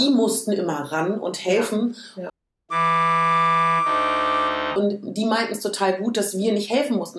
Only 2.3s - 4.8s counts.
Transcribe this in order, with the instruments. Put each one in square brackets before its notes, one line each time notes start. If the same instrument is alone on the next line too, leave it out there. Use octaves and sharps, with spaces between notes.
[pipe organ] E3 [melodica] D6
[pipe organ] D2 D#4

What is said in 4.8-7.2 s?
und die meinten es total gut, dass wir nicht helfen mussten.